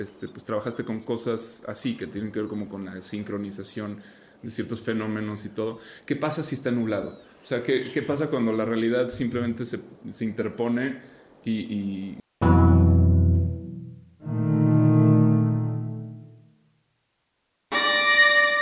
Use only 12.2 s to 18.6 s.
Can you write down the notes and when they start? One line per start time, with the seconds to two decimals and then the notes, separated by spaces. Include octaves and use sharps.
12.41 F2 B2 E3 F#3
14.23 A#2 D3 D#3 A3
17.72 D5 A#6